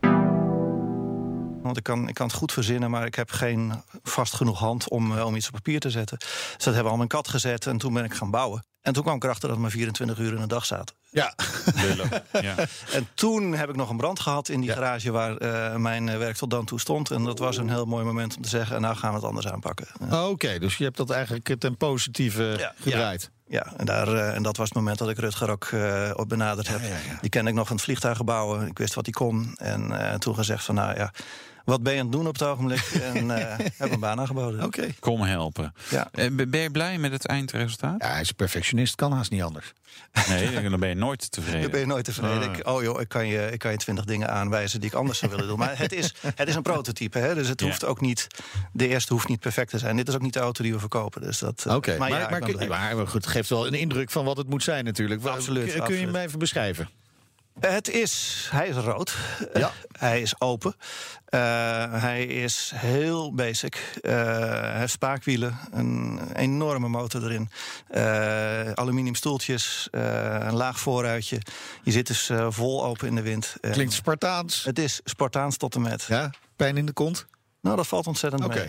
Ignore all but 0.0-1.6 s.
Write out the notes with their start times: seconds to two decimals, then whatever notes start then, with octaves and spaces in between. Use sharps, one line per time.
0.03 A#2 E3 G3 B3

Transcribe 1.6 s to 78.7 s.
Want ik kan, ik kan het goed verzinnen, maar ik heb geen vast genoeg hand om, om iets op papier te zetten. Dus dat hebben we al mijn kat gezet en toen ben ik gaan bouwen. En toen kwam ik erachter dat we maar 24 uur in een dag zaten. Ja. Lullen. Ja. En toen heb ik nog een brand gehad in die garage waar eh, mijn eh, werk tot dan toe stond. En dat was een heel mooi moment om te zeggen, nou gaan we het anders aanpakken. Oh, Oké, dus je hebt dat eigenlijk ten positieve Ja. gedraaid. Ja, en, daar, eh, en dat was het moment dat ik Rutger ook eh, op benaderd heb. Die kende ik nog van het vliegtuigen bouwen. Ik wist wat hij kon. En eh, toen gezegd van, nou ja, wat ben je aan het doen op het ogenblik? En eh, heb een baan aangeboden. Oké. Kom helpen. Ja. Eh, ben je blij met het eindresultaat? Ja, hij is een perfectionist, kan haast niet anders. Nee, dan ben je nooit tevreden. Dan ben je nooit tevreden. Ah. Ik, oh joh, ik kan, je, ik kan je twintig dingen aanwijzen die ik anders zou willen doen. Maar het is, het is een prototype, hè? dus het Ja. hoeft ook niet... De eerste hoeft niet perfect te zijn. Dit is ook niet de auto die we verkopen. Dus dat, eh, Oké, maar, ja, maar, blij. maar, maar goed, het geeft wel een indruk van wat het moet zijn natuurlijk. Absoluut, Kun, kun je hem even beschrijven? Het is, hij is rood. Ja. hij is open. Eh, hij is heel basic. Eh, hij heeft spaakwielen, een enorme motor erin. Eh, aluminium stoeltjes, een laag voorruitje. Je zit dus vol open in de wind. Klinkt Spartaans. Het is Spartaans tot en met. Ja, pijn in de kont. Nou, dat valt ontzettend mee.